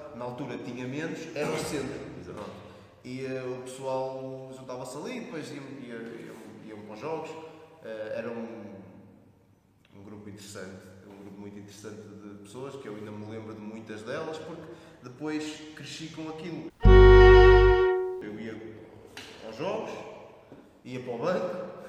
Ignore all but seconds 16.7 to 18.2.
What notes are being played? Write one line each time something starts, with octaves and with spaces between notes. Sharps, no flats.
G1 F#4 A#4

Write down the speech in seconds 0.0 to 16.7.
na altura tinha menos, era o centro, pronto. e uh, o pessoal juntava-se ali, depois iam, iam, iam, iam com jogos, era um, um grupo interessante muito interessante de pessoas, que eu ainda me lembro de muitas delas, porque depois cresci com aquilo.